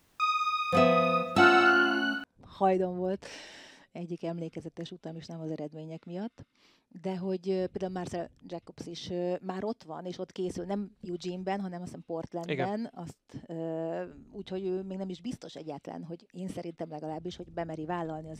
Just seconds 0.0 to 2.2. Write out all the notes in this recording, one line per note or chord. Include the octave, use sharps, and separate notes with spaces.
D#6
F3 B3 E5
A3 C#4 F4 F#5 A5 E6
F#6